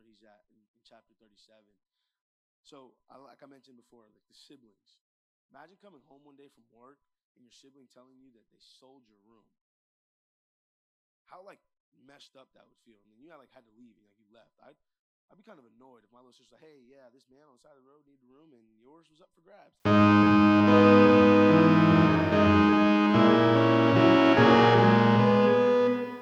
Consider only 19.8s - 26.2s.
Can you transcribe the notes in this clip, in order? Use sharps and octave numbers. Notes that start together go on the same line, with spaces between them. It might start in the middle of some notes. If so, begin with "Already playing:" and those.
G#2 D#4
G#2
B3 D#4
G#2
E3
F#2
G#3 D#4
G#3
A#2 E4
C#4
F#3 E4
A#2 G#4
G#3
B3